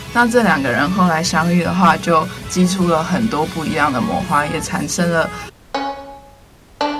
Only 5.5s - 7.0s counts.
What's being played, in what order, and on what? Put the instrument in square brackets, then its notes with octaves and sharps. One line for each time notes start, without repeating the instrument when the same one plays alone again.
[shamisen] C#4
D4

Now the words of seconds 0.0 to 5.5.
那这两个人后来相遇的话，就激出了很多不一样的魔法，也产生了